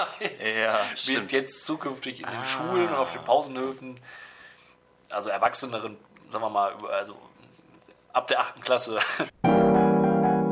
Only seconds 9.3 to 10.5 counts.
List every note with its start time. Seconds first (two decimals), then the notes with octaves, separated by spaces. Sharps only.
9.44 E3 G3 A#3 C#4 E4 F5 G5
9.74 F#5 G#5
10.03 F5 G5
10.23 F#5 G#5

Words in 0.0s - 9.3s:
heißt, Ja, wird stimmt. jetzt zukünftig in den Schulen und auf den Pausenhöfen, also Erwachseneren, sagen wir mal, über- also ab der achten Klasse